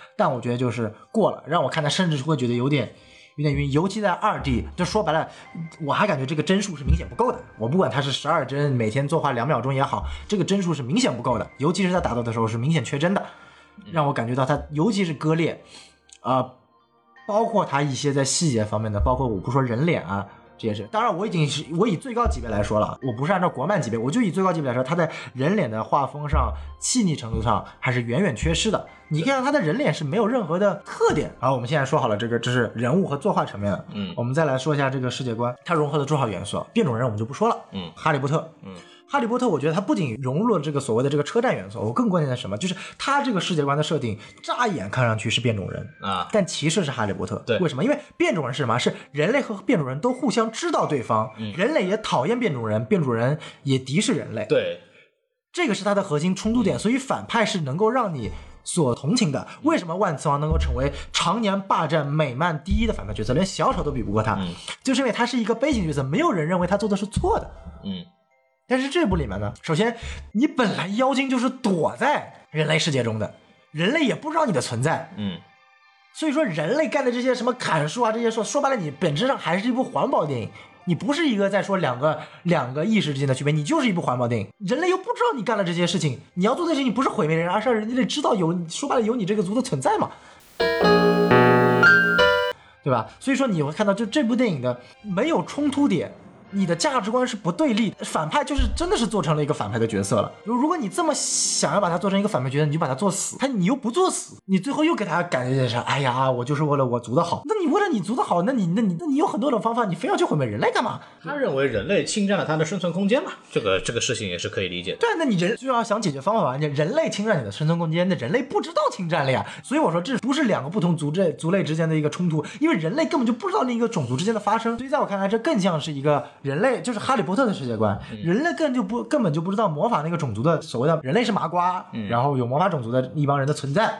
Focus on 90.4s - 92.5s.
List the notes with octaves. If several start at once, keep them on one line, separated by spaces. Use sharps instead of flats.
E4 A#4
A#1 G#4
B2
F6 G6
B4 D5 B5